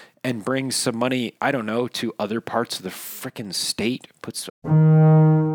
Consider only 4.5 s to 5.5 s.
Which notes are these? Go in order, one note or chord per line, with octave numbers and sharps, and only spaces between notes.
D#3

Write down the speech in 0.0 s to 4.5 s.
and brings some money, I don't know, to other parts of the frickin' state, puts